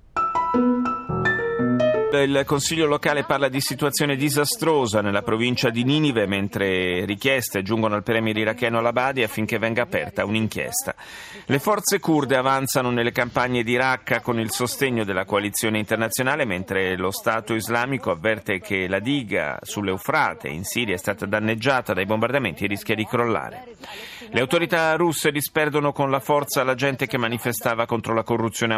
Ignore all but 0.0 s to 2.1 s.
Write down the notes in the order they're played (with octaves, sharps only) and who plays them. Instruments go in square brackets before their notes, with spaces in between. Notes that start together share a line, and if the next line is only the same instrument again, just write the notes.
[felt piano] E6
B5
B3
E6
E1
A6
A#4
B2
D#5
A4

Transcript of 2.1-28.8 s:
Il Consiglio locale parla di situazione disastrosa nella provincia di Ninive, mentre richieste giungono al premier iracheno al-Abadi affinché venga aperta un'inchiesta. Le forze kurde avanzano nelle campagne di Raqqa con il sostegno della coalizione internazionale, mentre lo Stato islamico avverte che la diga sull'Eufrate in Siria è stata danneggiata dai bombardamenti e rischia di crollare. Le autorità russe disperdono con la forza la gente che manifestava contro la corruzione a